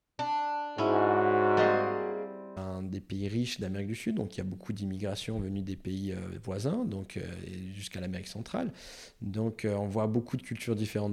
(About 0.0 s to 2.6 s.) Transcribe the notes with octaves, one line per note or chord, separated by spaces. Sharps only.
D4
G#2 C#4 E4 F#4
G3 A#3 C4 G#4 D#5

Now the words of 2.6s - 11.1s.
un des pays riches d'Amérique du Sud, donc il y a beaucoup d'immigration venue des pays voisins, donc jusqu'à l'Amérique centrale. Donc on voit beaucoup de cultures différentes